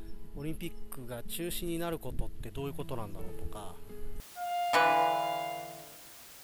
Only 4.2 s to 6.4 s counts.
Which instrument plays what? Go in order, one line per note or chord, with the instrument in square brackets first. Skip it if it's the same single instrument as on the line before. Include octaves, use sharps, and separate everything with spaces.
[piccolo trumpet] F5
[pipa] D3 E3 B4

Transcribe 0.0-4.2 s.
オリンピックが中止になることってどういうことなんだろうとか。